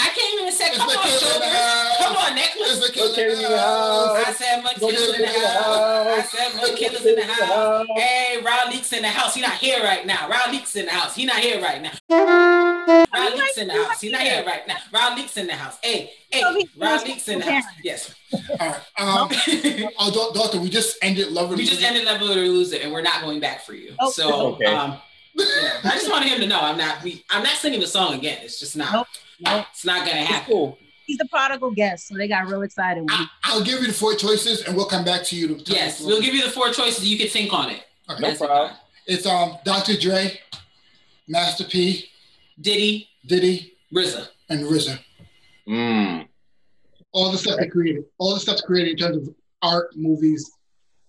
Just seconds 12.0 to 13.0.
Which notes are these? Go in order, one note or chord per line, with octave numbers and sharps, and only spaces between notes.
E4
G4
F4
E4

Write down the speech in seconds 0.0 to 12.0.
I came in and said, "Come on, killer in the shoulders, house. come on, It's necklace." the killer Okay, in the house. I said, "My killers in the get it in the house." I said, "My killers in the house." Hey, Raul Leaks in the house. He not here right now. Raul Leaks in the house. He not here right now.